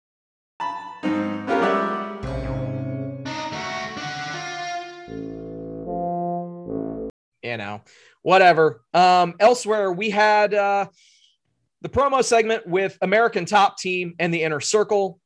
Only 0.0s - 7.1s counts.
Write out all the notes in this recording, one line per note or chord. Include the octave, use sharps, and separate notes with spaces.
A5 B5
G#2 C4 D#4
B3 C#4 F4 G4 A#4 B4
G3 G#3 G4 D5 E5 F#5
A#1 C3 C#4
G#2
D4 D#4
A3 F#4
D4 F#5
F4
A1
F3
A1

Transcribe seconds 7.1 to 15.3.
you know, whatever. Um, elsewhere, we had uh, the promo segment with American Top Team and the Inner Circle.